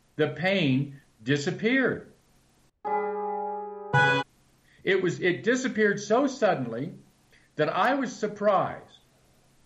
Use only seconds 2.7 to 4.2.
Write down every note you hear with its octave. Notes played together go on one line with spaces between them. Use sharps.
G3 G#4
C#3 B4 G#5